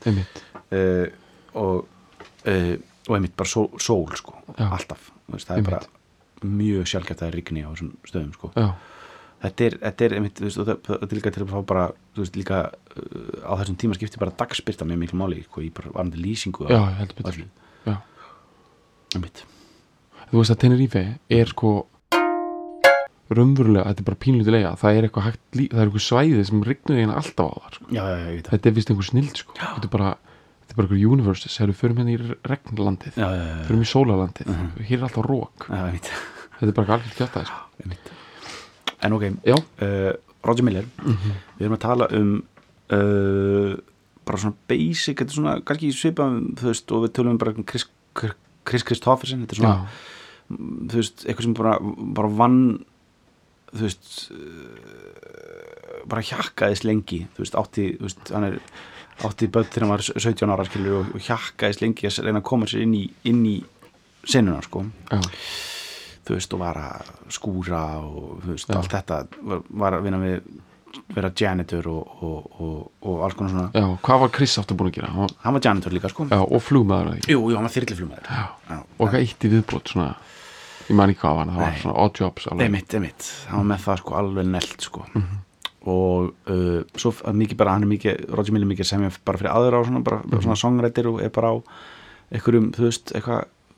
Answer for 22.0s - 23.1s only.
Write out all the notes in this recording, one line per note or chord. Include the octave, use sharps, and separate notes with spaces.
D#4 F4
C#5 F5 F#5 G#5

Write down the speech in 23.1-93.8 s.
raunverulega, þetta er bara pínlítið það er eitthvað er eitthvað svæði sem rignur eiginlega alltaf á það sko. já, já, já, þetta er vist einhver snild sko. þetta er bara, þetta er bara eitthvað universes þegar við förum hérna í regnlandið já, já, já, förum í sólalandið, Mhm. hér er alltaf rók þetta er bara alveg kjátaði sko. en ok, uh, Roger Miller. Við erum að tala um uh, bara svona basic þetta er svona, kannski svipað þú veist, og við tölum um bara um Chris, Chris Kristoffersen þetta er svona, þú veist, eitthvað sem bara, bara vann þú veist uh, bara hjakkaðist lengi. Þú veist, átti, þú veist, hann er átti börn þegar hann var 17 ára skilur og, og hjakkaðist lengi að reyna að koma sér inn í, inn í senuna sko. Þú veist, og var að skúra og veist, allt þetta var, var að vinna við vera janitor og, og, og, og alls konar svona. Já, hvað var Chris aftur búin að gera? Hann var, hann var janitor líka sko. Já, og ekki? jú, jú, hann var Já, og hvað eitt í viðbót svona, ég man ekki hvað var, það var svona odd jobs emitt, emitt, hann var með það sko alveg nelt sko og uh, svo mikið bara, hann er mikið Roger Miller mikið sem ég bara fyrir aðra á svona, bara, bara svona songrættir og er bara á einhverjum, þú veist, eitthvað